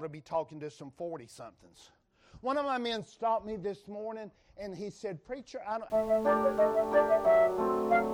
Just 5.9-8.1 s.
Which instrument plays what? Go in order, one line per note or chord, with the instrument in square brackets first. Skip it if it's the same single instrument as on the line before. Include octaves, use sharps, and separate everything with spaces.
[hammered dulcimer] A3 [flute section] E5
[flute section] E5
[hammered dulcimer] D4 G4 A#4 [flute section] D5
[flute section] C#5
[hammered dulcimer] A3 [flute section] D#5
[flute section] E5
[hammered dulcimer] D4 G4 A#4 [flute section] D5
[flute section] E5
[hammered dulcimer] F#3 [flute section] E5
[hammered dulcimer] A3 C4
[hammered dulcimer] F#3 [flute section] F5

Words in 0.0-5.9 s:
to be talking to some 40 somethings. One of my men stopped me this morning and he said, Preacher, I don't,